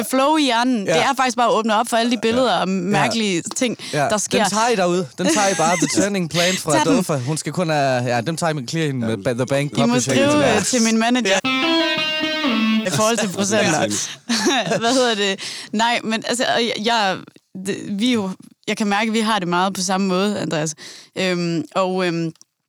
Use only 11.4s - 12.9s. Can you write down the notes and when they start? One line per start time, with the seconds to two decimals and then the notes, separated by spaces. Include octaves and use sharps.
11.45 C4
11.62 E4
11.80 D#4
11.98 D#4
12.23 D#4
12.50 A3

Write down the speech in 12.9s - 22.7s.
i forhold til procenter. Hvad hedder det? Nej, men altså, jeg, det, vi jo, jeg kan mærke, at vi har det meget på samme måde, Andreas. Øhm, og øhm,